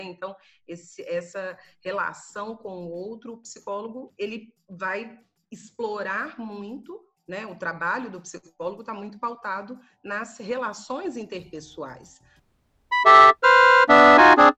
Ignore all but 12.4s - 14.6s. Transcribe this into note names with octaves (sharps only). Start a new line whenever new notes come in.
B5
G4 A4 E5
B4 C5 F6
B3 D4 E5
D#4 F4 F#4 G#5
C4 D4 G#4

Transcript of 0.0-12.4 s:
Então, esse, essa relação com o outro, o psicólogo ele vai explorar muito né? O trabalho do psicólogo está muito pautado nas relações interpessoais.